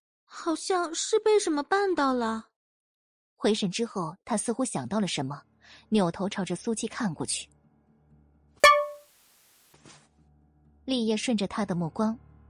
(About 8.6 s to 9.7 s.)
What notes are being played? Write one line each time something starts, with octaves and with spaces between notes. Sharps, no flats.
D5 C#6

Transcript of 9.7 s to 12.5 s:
立业顺着他的目光，